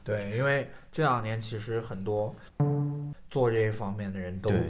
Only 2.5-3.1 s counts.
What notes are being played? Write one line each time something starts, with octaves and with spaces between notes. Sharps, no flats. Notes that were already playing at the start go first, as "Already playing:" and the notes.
D3